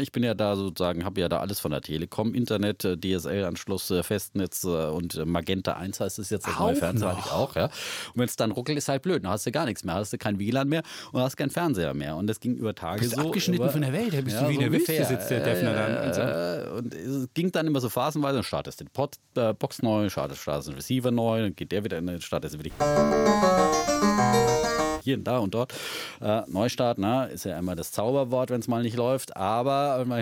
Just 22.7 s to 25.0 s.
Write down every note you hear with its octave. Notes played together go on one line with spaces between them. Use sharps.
D3
D2
D2
G#3
F#3
D#3
F4
D4
G#3
B2
A#4
D#4
A#3
D#3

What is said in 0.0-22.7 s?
Ich bin ja da sozusagen, habe ja da alles von der Telekom. Internet, äh, DSL-Anschluss, äh, Festnetz äh, und äh, Magenta 1 heißt es jetzt. Das neue Auch Fernseher habe ich auch. Ja. Und wenn es dann ruckelt, ist halt blöd. Dann hast du gar nichts mehr. Hast du kein WLAN mehr und hast keinen Fernseher mehr. Und das ging über Tage Bist du so. abgeschnitten über, von der Welt, da bist du ja, wie in so der Wüste, sitzt der Defner dann. Äh, und es ging dann immer so phasenweise, dann startest du die Pod, äh, Box neu, startest, startest den Receiver neu, dann geht der wieder in den startest du wieder